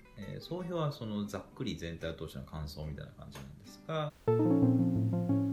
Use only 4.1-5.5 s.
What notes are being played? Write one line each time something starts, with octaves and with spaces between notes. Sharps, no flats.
A#2 A4
D#4
F3
C#4
A#2 C4
F3
A2
F3
A2 C#4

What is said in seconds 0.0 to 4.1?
えー総評はそのざっくり全体を通しての感想みたいな感じなんですが、ん。